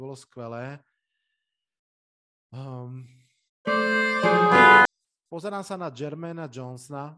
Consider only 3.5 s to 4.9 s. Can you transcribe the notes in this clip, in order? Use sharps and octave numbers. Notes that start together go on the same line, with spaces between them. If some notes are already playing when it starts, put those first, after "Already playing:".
A3 C5 D5
F3 F#3 G#4
G2 C#3 B3 F4 F#4 A4 B4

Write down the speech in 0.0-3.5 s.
bolo skvelé. Um,